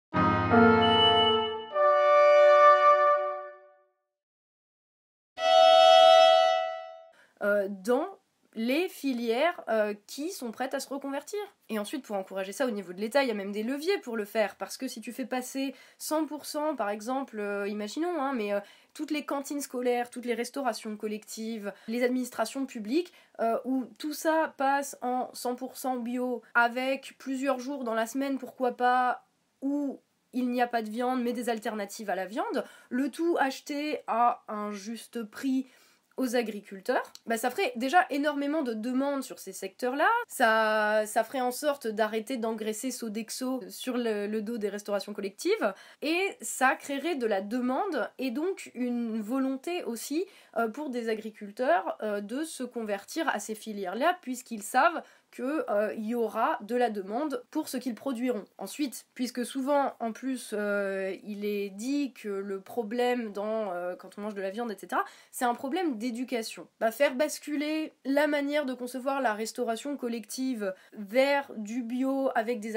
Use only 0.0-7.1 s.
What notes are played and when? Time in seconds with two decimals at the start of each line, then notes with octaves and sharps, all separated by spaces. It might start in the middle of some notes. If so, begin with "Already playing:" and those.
0.14 F2 G#2 D#4
0.51 A#3 A4 F6
0.81 F#7
1.73 F#4 D5
5.40 E5 F#5